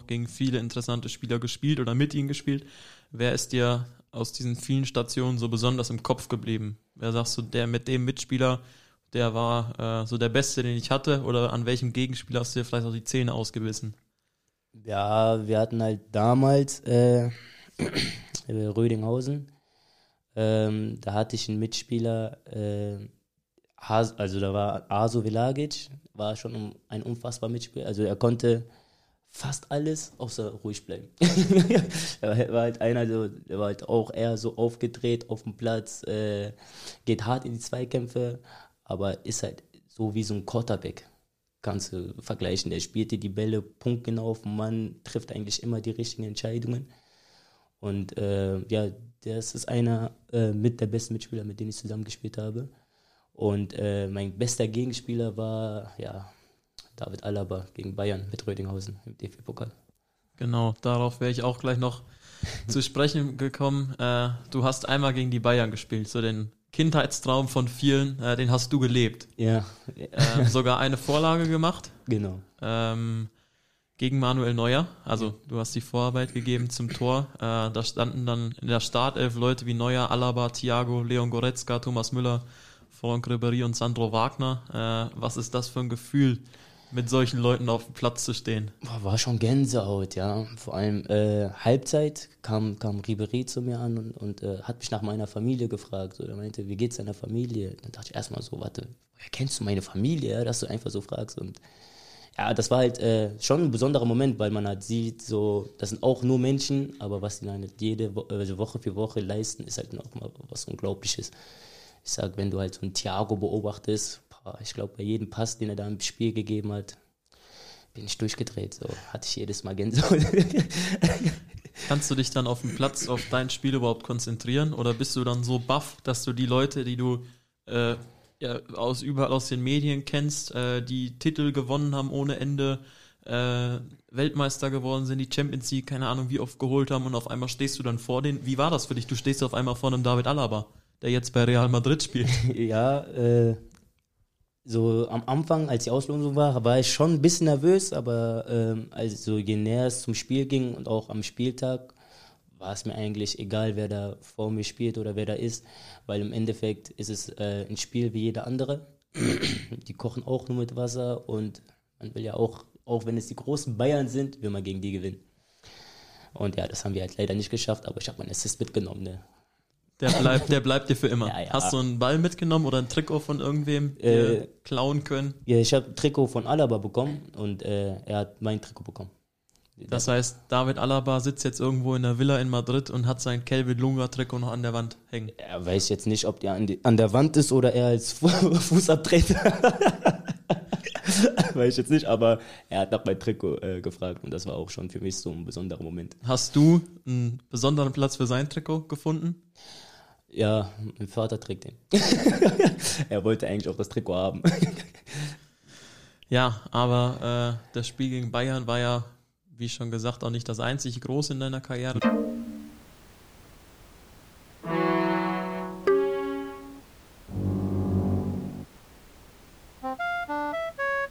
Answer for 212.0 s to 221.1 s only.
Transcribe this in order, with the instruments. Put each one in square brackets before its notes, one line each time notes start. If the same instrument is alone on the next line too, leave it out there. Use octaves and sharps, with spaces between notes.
[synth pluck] A3 A#3 D4 C5 D#5
[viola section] E3 F#3
[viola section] C#4 [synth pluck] G4
[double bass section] G1 F#2
[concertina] C4
F5
D4
E5
C#5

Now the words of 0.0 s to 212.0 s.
gegen viele interessante Spieler gespielt oder mit ihnen gespielt. Wer ist dir aus diesen vielen Stationen so besonders im Kopf geblieben? Wer sagst du, der mit dem Mitspieler, der war äh, so der Beste, den ich hatte? Oder an welchem Gegenspieler hast du dir vielleicht auch die Zähne ausgebissen? Ja, wir hatten halt damals äh, Rödinghausen ähm, da hatte ich einen Mitspieler, äh, also da war Aso Velagic, war schon ein unfassbar Mitspieler. Also er konnte fast alles außer ruhig bleiben. er war halt einer, so, der war halt auch eher so aufgedreht auf dem Platz, äh, geht hart in die Zweikämpfe, aber ist halt so wie so ein Quarterback. Kannst du vergleichen. Der spielte die Bälle punktgenau auf den Mann, trifft eigentlich immer die richtigen Entscheidungen. Und äh, ja, das ist einer äh, mit der besten Mitspieler, mit dem ich zusammengespielt habe. Und äh, mein bester Gegenspieler war ja David Alaba gegen Bayern mit Rödinghausen im DFB-Pokal. Genau, darauf wäre ich auch gleich noch zu sprechen gekommen. Äh, du hast einmal gegen die Bayern gespielt, so den Kindheitstraum von vielen, äh, den hast du gelebt. Ja. Äh, sogar eine Vorlage gemacht. Genau. Ähm, gegen Manuel Neuer. Also du hast die Vorarbeit gegeben zum Tor. Äh, da standen dann in der Startelf Leute wie Neuer, Alaba, Thiago, Leon Goretzka, Thomas Müller, Franck Ribéry und Sandro Wagner. Äh, was ist das für ein Gefühl, mit solchen Leuten auf dem Platz zu stehen? War schon Gänsehaut, ja. Vor allem äh, Halbzeit kam, kam Ribéry zu mir an und, und äh, hat mich nach meiner Familie gefragt. So, er meinte, wie geht's deiner Familie? Dann dachte ich erstmal so, warte, woher kennst du meine Familie, dass du einfach so fragst? Und ja, das war halt äh, schon ein besonderer Moment, weil man halt sieht, so, das sind auch nur Menschen, aber was die dann halt jede Wo also Woche für Woche leisten, ist halt noch mal was Unglaubliches. Ich sag, wenn du halt so einen Thiago beobachtest, ich glaube, bei jedem Pass, den er da im Spiel gegeben hat, bin ich durchgedreht. So hatte ich jedes Mal Gänsehaut. Kannst du dich dann auf dem Platz auf dein Spiel überhaupt konzentrieren oder bist du dann so baff, dass du die Leute, die du äh, ja, aus überall aus den Medien kennst, äh, die Titel gewonnen haben ohne Ende, äh, Weltmeister geworden sind, die Champions League, keine Ahnung wie oft geholt haben und auf einmal stehst du dann vor denen. Wie war das für dich? Du stehst auf einmal vor einem David Alaba, der jetzt bei Real Madrid spielt. ja, äh, so am Anfang, als die Auslosung war, war ich schon ein bisschen nervös, aber ähm, also je näher es zum Spiel ging und auch am Spieltag, war es mir eigentlich egal, wer da vor mir spielt oder wer da ist, weil im Endeffekt ist es äh, ein Spiel wie jeder andere. die kochen auch nur mit Wasser und man will ja auch, auch wenn es die großen Bayern sind, will man gegen die gewinnen. Und ja, das haben wir halt leider nicht geschafft, aber ich habe meinen Assist mitgenommen. Ne? Der bleibt, der bleibt dir für immer. Ja, ja. Hast du einen Ball mitgenommen oder ein Trikot von irgendwem Äh, klauen können? Ja, ich habe ein Trikot von Alaba bekommen und äh, er hat mein Trikot bekommen. Das heißt, David Alaba sitzt jetzt irgendwo in der Villa in Madrid und hat sein Kelvin Lunga Trikot noch an der Wand hängen. Er weiß jetzt nicht, ob der an, die, an der Wand ist oder er als Fu Fußabtreter. weiß ich jetzt nicht, aber er hat nach mein Trikot äh, gefragt und das war auch schon für mich so ein besonderer Moment. Hast du einen besonderen Platz für sein Trikot gefunden? Ja, mein Vater trägt den. er wollte eigentlich auch das Trikot haben. Ja, aber äh, das Spiel gegen Bayern war ja, wie schon gesagt, auch nicht das einzig große in deiner Karriere.